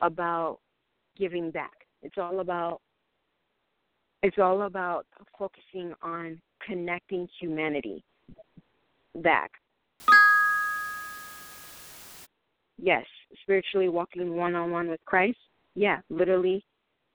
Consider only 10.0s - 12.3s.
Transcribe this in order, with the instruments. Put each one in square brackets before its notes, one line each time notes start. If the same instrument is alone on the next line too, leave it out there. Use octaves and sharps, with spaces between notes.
[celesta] D#6 G#6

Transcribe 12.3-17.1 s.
Yes, spiritually walking one on one with Christ. Yeah, literally